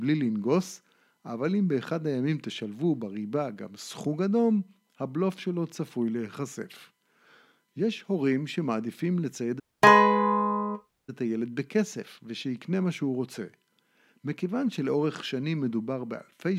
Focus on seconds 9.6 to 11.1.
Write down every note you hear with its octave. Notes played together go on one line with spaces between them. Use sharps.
G#3 B4